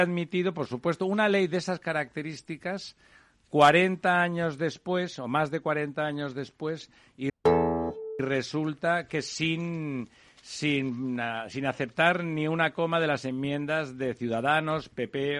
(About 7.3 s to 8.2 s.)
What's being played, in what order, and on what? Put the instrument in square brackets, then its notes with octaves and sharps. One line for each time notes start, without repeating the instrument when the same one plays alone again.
[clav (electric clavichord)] E2 [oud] A4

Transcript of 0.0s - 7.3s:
ha admitido, por supuesto, una ley de esas características 40 años después, o más de 40 años después, y